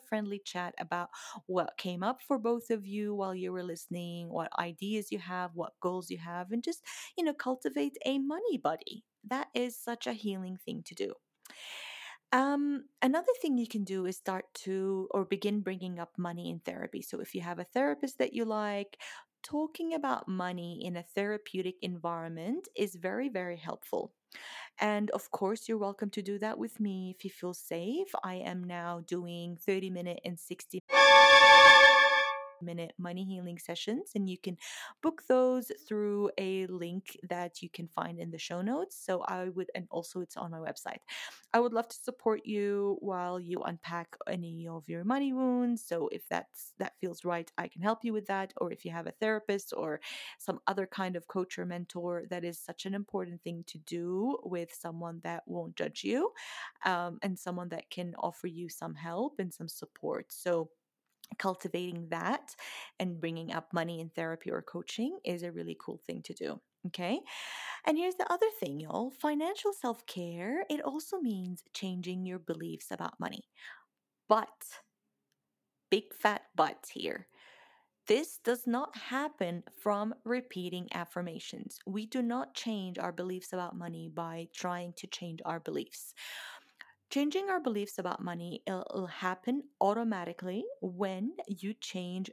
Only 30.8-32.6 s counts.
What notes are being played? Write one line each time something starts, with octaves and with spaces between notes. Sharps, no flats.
C#5 A5 C#6 D6 G#6 A6